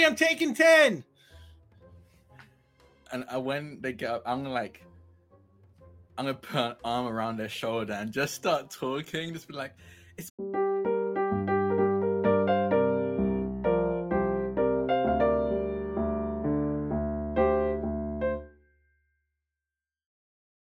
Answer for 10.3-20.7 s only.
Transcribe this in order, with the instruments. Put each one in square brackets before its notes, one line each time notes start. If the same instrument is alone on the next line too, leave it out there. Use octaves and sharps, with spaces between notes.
[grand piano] G3
G4
G3 A#4
G4
G2
G4
A#4
G3 G4
A#4
G2 A#4 D5
C5 F5
C3 A#4 D5
C2
F3 A#4 D5
C2 G4 C5
C3 A#4 D5
C5 F5
D2 F5
A#4 D5
G3
D2
D3
D2
D2 G4 C5
D2
C5